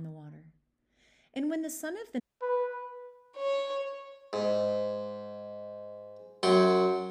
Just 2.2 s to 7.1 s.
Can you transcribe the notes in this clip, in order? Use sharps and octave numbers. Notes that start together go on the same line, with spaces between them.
B4
C#5
G#2
F#2 F#3 G5 C6 C#6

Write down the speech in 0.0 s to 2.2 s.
the water. And when the sun of the